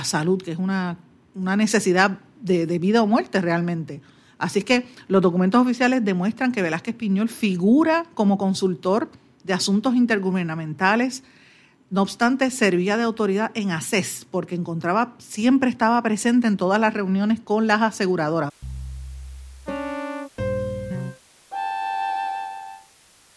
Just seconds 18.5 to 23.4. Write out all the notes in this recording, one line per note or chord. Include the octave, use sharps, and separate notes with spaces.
C2
C#4 D4 C#5
A#1 G2 C5
C3 F#3
G5 A5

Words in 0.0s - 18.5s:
salud, que es una, necesidad de, vida o muerte realmente. Así es que los documentos oficiales demuestran que Velázquez Piñol figura como consultor de asuntos intergubernamentales, no obstante, servía de autoridad en ACES, porque encontraba, siempre estaba presente en todas las reuniones con las aseguradoras.